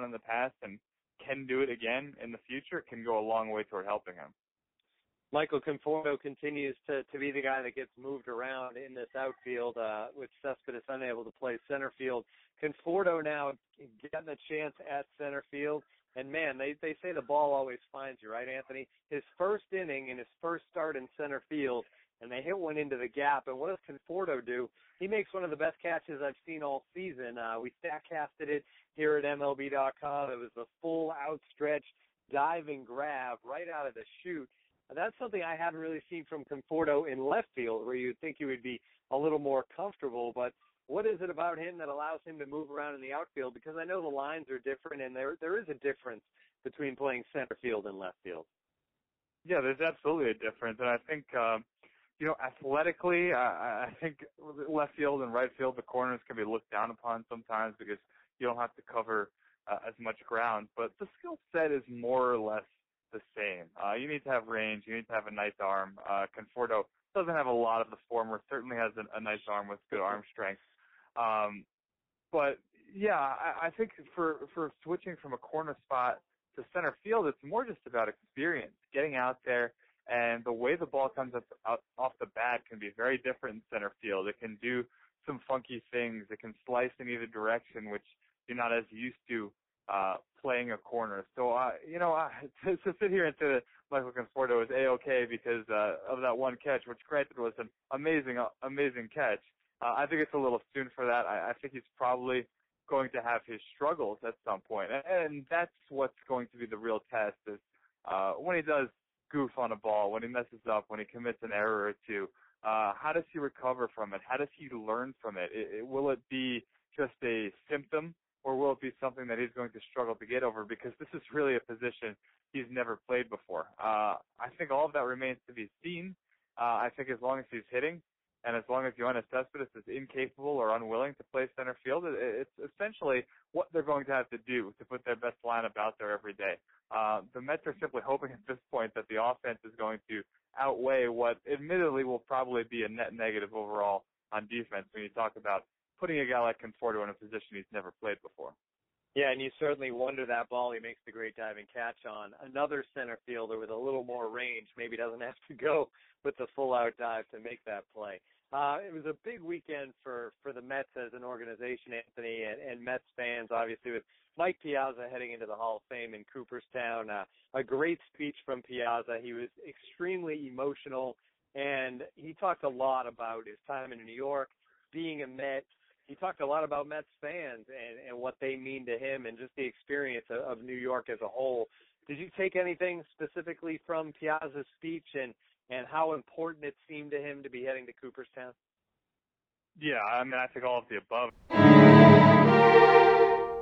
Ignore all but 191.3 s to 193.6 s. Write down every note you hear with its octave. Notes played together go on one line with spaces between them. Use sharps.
A2 D3 F#3 G#3 D#4 E4
F4 G4 A#4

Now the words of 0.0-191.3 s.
in the past and can do it again in the future can go a long way toward helping him. Michael Conforto continues to, to be the guy that gets moved around in this outfield, uh, with Cespedes unable to play center field. Conforto now getting a chance at center field. And man, they, they say the ball always finds you, right, Anthony? His first inning in his first start in center field, and they hit one into the gap. And what does Conforto do? He makes one of the best catches I've seen all season. Uh, we statcasted it here at MLB.com. It was a full outstretched diving grab right out of the chute. That's something I haven't really seen from Conforto in left field, where you'd think he would be a little more comfortable. But what is it about him that allows him to move around in the outfield? Because I know the lines are different, and there there is a difference between playing center field and left field. Yeah, there's absolutely a difference, and I think um, you know athletically, I, I think left field and right field, the corners can be looked down upon sometimes because you don't have to cover uh, as much ground, but the skill set is more or less the same. Uh, you need to have range. You need to have a nice arm. Uh, Conforto doesn't have a lot of the former. Certainly has a, a nice arm with good arm strength. Um, but yeah, I, I think for for switching from a corner spot to center field, it's more just about experience, getting out there, and the way the ball comes up, out, off the bat can be very different in center field. It can do some funky things. It can slice in either direction, which you're not as used to uh, playing a corner. So, uh, you know, uh, to, to sit here and say that Michael Conforto is a-okay because uh, of that one catch, which granted was an amazing, uh, amazing catch. Uh, I think it's a little soon for that. I, I think he's probably going to have his struggles at some point, and, and that's what's going to be the real test is uh, when he does goof on a ball, when he messes up, when he commits an error or two. Uh, how does he recover from it? How does he learn from it? it, it will it be just a symptom or will it be something that he's going to struggle to get over because this is really a position he's never played before? Uh, I think all of that remains to be seen. Uh, I think as long as he's hitting and as long as Yoenis Cespedes is incapable or unwilling to play center field, it, it's essentially what they're going to have to do to put their best lineup out there every day. Uh, the Mets are simply hoping at this point that the offense is going to outweigh what admittedly will probably be a net negative overall on defense when you talk about putting a guy like Conforto in a position he's never played before. Yeah, and you certainly wonder that ball he makes the great diving catch on. Another center fielder with a little more range maybe doesn't have to go with the full out dive to make that play. Uh, it was a big weekend for for the Mets as an organization, Anthony, and, and Mets fans. Obviously, with Mike Piazza heading into the Hall of Fame in Cooperstown, uh, a great speech from Piazza. He was extremely emotional, and he talked a lot about his time in New York, being a Met, he talked a lot about Mets fans and, and what they mean to him and just the experience of, of New York as a whole. Did you take anything specifically from Piazza's speech and, and how important it seemed to him to be heading to Cooperstown? Yeah, I mean, I think all of the above,